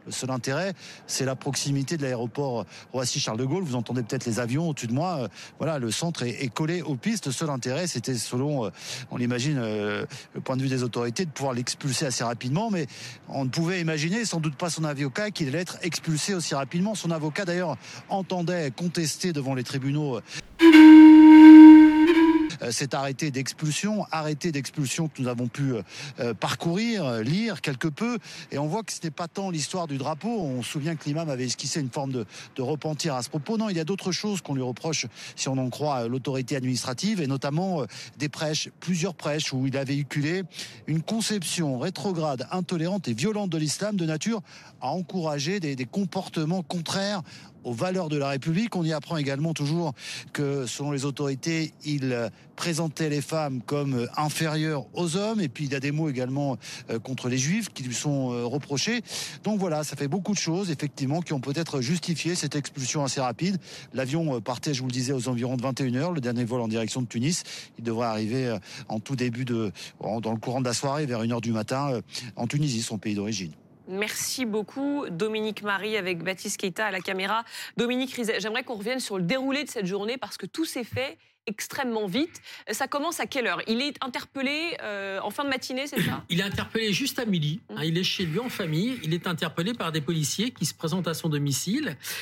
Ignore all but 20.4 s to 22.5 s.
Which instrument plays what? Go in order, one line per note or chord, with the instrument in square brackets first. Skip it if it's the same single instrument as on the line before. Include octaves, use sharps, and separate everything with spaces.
[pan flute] E4
D#4
F4
E4